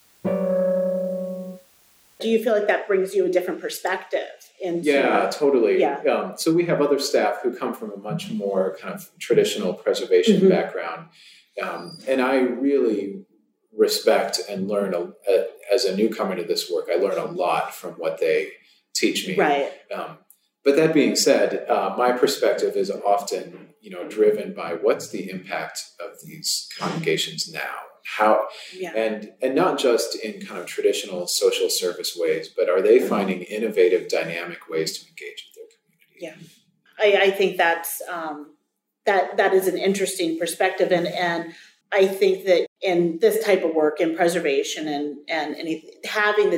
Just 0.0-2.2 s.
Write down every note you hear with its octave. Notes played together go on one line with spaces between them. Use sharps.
F#3 G3 B4 C#5 D5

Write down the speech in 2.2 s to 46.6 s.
Do you feel like that brings you a different perspective into Yeah, totally. Yeah. Um, so we have other staff who come from a much more kind of traditional preservation Mhm. background, um, and I really respect and learn a, a, as a newcomer to this work. I learn a lot from what they teach me. right? Um, but that being said, uh, my perspective is often, you know, driven by what's the impact of these congregations now. How Yeah, and and not just in kind of traditional social service ways, but are they finding innovative, dynamic ways to engage with their community? I, I think that's um, that that is an interesting perspective, and and I think that in this type of work in preservation and and any, having the